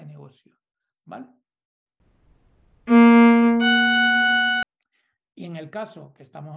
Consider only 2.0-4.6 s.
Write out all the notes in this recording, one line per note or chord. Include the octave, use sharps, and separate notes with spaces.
A#3
F#5